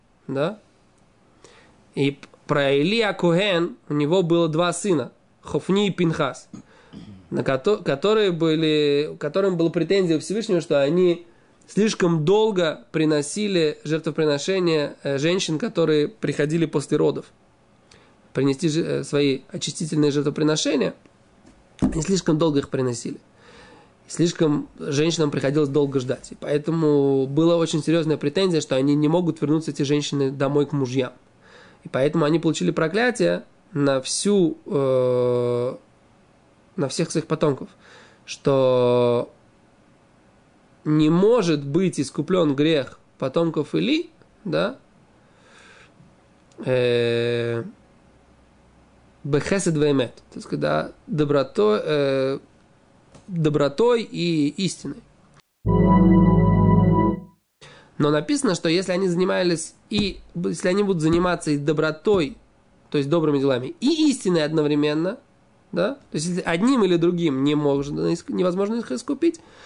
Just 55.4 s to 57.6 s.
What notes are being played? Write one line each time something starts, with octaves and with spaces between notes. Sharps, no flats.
G#1 G#2 E3 F#3 G#3 B5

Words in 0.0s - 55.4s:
Да? И про Илия Коген у него было два сына. Хофни и Пинхас. На ко- которые были, которым было претензия Всевышнего, что они слишком долго приносили жертвоприношения э, женщин, которые приходили после родов принести э, свои очистительные жертвоприношения, они слишком долго их приносили. Слишком женщинам приходилось долго ждать. И поэтому была очень серьезная претензия, что они не могут вернуться, эти женщины, домой к мужьям. И поэтому они получили проклятие на всю, э, на всех своих потомков, что не может быть искуплен грех потомков Или, да, э, Бехесед веймет. То есть, когда добротой, э, добротой и истиной.